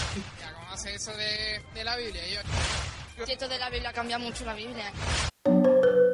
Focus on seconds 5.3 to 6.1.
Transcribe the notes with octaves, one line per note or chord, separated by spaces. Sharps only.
F#3 B3 D4 C#5
C5
B4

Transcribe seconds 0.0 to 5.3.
¿Cómo hace eso de, de la Biblia? Yo... Si esto de la Biblia cambia mucho la Biblia.